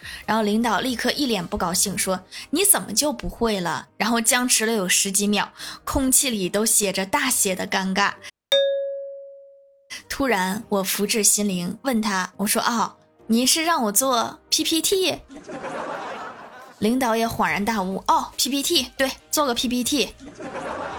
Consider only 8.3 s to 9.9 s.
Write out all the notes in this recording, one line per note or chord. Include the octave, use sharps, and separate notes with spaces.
C#5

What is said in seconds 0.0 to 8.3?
然后领导立刻一脸不高兴，说：“你怎么就不会了？”然后僵持了有十几秒，空气里都写着大写的尴尬。